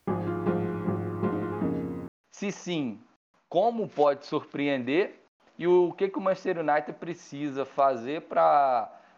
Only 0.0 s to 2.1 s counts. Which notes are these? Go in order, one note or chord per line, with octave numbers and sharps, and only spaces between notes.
G#1 G#2 F3 G#4
F4
G#1 G#2 F3 F4
G#1 G#2 F3
G#1 G#2 F3 F4
D#4
F4
G#4
F2 C#3 A#3 C#4 D#4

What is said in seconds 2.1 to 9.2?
Se sim, como pode surpreender e o que, que o Manchester United precisa fazer para